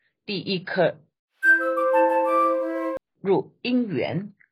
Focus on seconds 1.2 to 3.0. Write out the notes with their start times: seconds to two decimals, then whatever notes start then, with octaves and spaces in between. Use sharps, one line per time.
1.43 E4 G6
1.59 C5 E6
1.75 C5 D6
1.92 E4 A5
2.09 C5 A5
2.25 E4 D6
2.42 C5
2.58 E4
2.74 C5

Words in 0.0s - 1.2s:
第一科。